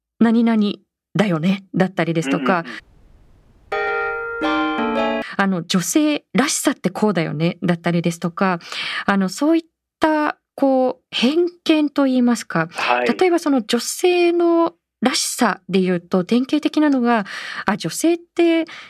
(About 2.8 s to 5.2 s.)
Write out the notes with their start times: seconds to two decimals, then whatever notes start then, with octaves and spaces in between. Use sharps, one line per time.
3.72 G#4 A#4 D#5 G5
3.87 A#4
4.41 D#4 A#4 D5 G5 C6 D6
4.78 A#3 D4 A4
4.96 C#5 E5 G#5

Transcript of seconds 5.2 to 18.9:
あの女性らしさってこうだよねだったりですとか、あのそういったこう偏見といいますか、はい、例えばその女性のらしさで言うと典型的なのが、あ、女性って